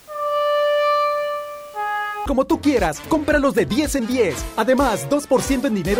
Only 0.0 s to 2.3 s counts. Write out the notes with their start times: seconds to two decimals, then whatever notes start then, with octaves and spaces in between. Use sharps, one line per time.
0.10 D5
1.76 G#4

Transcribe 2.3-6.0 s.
como tú quieras. Cómpralos de 10 en 10. Además, 2% en dinero